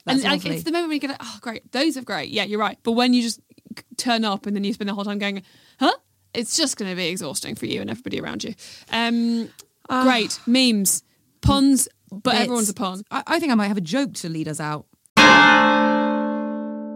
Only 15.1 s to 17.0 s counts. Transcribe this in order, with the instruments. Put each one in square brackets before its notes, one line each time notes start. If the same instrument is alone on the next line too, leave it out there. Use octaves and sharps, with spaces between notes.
[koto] A3 D4 C5 D5 G#5 A#5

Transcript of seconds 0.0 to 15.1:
That's and like, it's the moment when you get, like, oh, great. Those are great. Yeah, you're right. But when you just turn up and then you spend the whole time going, huh? It's just going to be exhausting for you and everybody around you. Um, great. Memes, puns, but Bits. everyone's a pun. I, I think I might have a joke to lead us out.